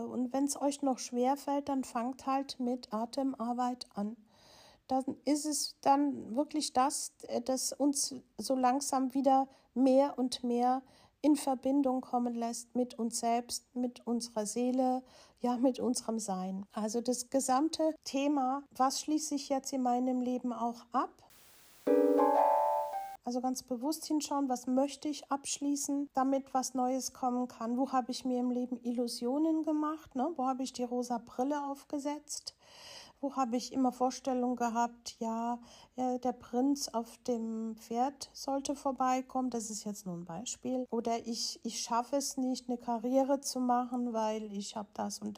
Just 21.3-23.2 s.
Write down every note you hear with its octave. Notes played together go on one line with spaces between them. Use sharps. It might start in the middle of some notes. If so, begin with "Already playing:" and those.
C#4 D4 G#4 A#4 B4 D5
C#5 D5 G#5 A5 C6
D5 E5 F#5 G5 A5 B5
G5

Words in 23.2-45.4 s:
Also ganz bewusst hinschauen, was möchte ich abschließen, damit was Neues kommen kann. Wo habe ich mir im Leben Illusionen gemacht? Ne? Wo habe ich die rosa Brille aufgesetzt? Wo habe ich immer Vorstellungen gehabt, ja, der Prinz auf dem Pferd sollte vorbeikommen, das ist jetzt nur ein Beispiel. Oder ich, ich schaffe es nicht, eine Karriere zu machen, weil ich habe das und